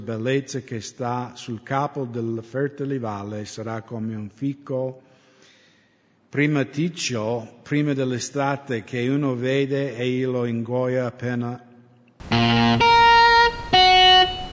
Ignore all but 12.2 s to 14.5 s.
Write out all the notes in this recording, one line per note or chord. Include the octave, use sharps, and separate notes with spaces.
A#2
A#4
F#4